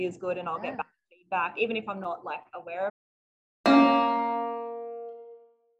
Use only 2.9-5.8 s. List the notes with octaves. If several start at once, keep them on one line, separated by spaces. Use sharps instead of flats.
A#3 C#4 A#5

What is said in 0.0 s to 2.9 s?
be as good and I'll yeah. get back feedback, even if I'm not like aware